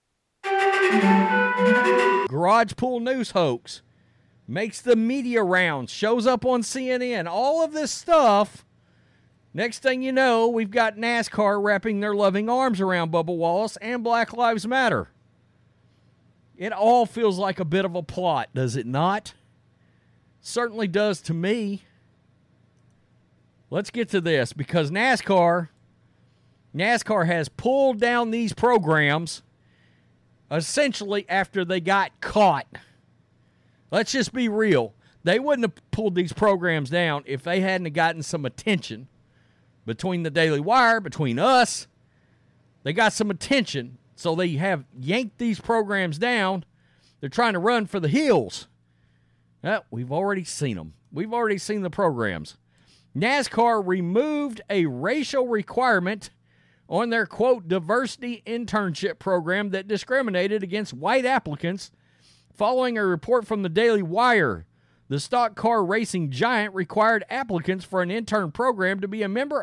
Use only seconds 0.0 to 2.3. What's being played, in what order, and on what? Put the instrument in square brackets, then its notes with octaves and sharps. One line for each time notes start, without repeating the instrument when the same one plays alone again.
[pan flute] G4 [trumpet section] G5
[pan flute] G4
[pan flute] G4 [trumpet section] G5
[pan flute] F#4
A3
[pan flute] G3 [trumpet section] A4
[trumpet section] B4
[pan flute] G3 [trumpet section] B4
[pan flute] A3
B3
[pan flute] F#4 [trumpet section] B4
[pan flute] G4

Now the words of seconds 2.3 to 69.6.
Garage Pool News hoax makes the media rounds, shows up on CNN, all of this stuff. Next thing you know, we've got NASCAR wrapping their loving arms around Bubba Wallace and Black Lives Matter. It all feels like a bit of a plot, does it not? Certainly does to me. Let's get to this because NASCAR NASCAR has pulled down these programs essentially after they got caught. Let's just be real. They wouldn't have pulled these programs down if they hadn't gotten some attention between the Daily Wire, between us. They got some attention, so they have yanked these programs down. They're trying to run for the hills. Well, we've already seen them. We've already seen the programs. NASCAR removed a racial requirement on their quote diversity internship program that discriminated against white applicants following a report from the Daily Wire. The stock car racing giant required applicants for an intern program to be a member